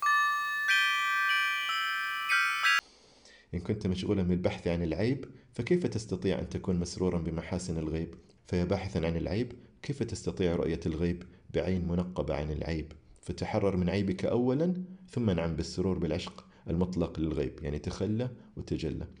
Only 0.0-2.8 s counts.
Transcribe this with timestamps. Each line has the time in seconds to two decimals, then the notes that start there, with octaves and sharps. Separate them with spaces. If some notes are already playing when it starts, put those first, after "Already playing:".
0.02 D6 A6
0.68 G6 B6 D7 D#7 G7
1.29 D7 F#7
1.69 E6
2.29 F6 G6 B6 C#7 D#7
2.63 E6 G6 G#6 B6 D#7 F7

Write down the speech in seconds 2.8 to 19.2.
إن كنت مشغولا بالبحث عن العيب فكيف تستطيع أن تكون مسرورا بمحاسن الغيب؟ فيا باحثا عن العيب كيف تستطيع رؤية الغيب بعين منقبة عن العيب؟ فتحرر من عيبك أولا ثم نعم بالسرور بالعشق. المطلق للغيب يعني تخلى وتجلى.